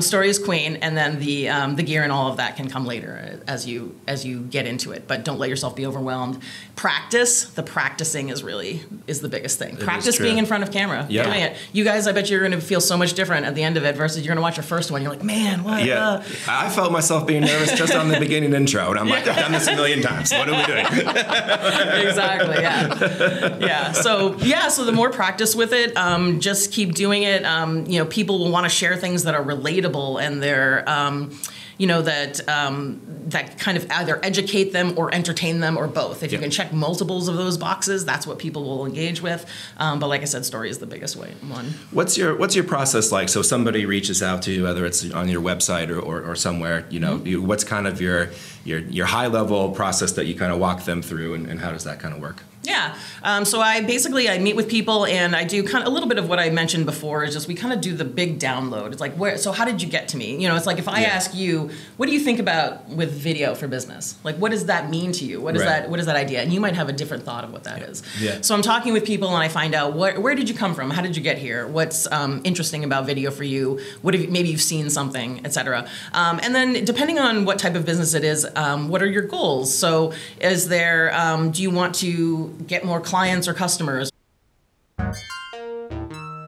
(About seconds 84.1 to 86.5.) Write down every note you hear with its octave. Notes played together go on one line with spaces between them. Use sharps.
G#1 D#2 G#2 D#3 F#3 G#3
G6 A6 C7 C#7
C6 F6 G6
A#3
D#2 A2
D#3 E6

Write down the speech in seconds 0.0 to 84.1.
Story is queen, and then the um, the gear and all of that can come later as you as you get into it. But don't let yourself be overwhelmed. Practice. The practicing is really is the biggest thing. is Practice being in front of camera. Yeah. Doing it. You guys, I bet you're going to feel so much different at the end of it versus you're going to watch your first one. You're like, man, what? Yeah, uh, I felt myself being nervous just on the beginning intro, and I'm like, I've done this a million times. What are we doing? exactly. Yeah. Yeah. So yeah. So the more practice with it, um, just keep doing it. Um, you know, people will want to share things that are relatable and they're. Um, you know that um, that kind of either educate them or entertain them or both. If you can check multiples of those boxes, that's what people will engage with. Um, but like I said, story is the biggest way one. What's your What's your process like? So somebody reaches out to you, whether it's on your website or, or, or somewhere. You know, you, what's kind of your your your high level process that you kind of walk them through, and, and how does that kind of work? Yeah. Um, so I basically I meet with people and I do kind of a little bit of what I mentioned before is just we kind of do the big download. It's like where so how did you get to me? You know, it's like if I Yeah. ask you, what do you think about with video for business? Like what does that mean to you? What is Right. that what is that idea? And you might have a different thought of what that is. Yeah. So I'm talking with people and I find out what where did you come from? How did you get here? What's um, interesting about video for you? What have you, maybe you've seen something, etc. Um, and then depending on what type of business it is, um, what are your goals? So is there um, do you want to get more clients or customers?